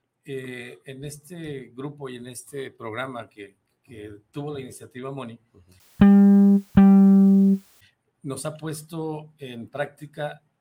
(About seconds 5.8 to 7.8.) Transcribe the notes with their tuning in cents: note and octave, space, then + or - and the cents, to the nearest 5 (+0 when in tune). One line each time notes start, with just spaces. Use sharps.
G3 +30
G3 -5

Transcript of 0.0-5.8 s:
Eh, en este grupo y en este programa que, tuvo la iniciativa Moni,